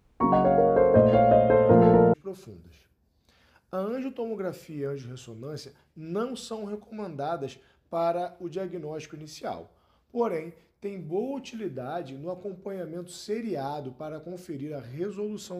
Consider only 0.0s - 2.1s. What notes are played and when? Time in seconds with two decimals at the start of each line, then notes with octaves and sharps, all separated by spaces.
0.20 C#3 F#3 A#3 A#5 C#6
0.32 D#5 F#5
0.45 C#5 F5
0.58 A#4
0.76 A4 C5
0.94 A#2 A3 C5 D#5
1.13 C#5 F5
1.31 C5 D#5
1.50 A4 C5
1.69 A#2 F3 A3 A#4
1.82 A4
1.94 A#4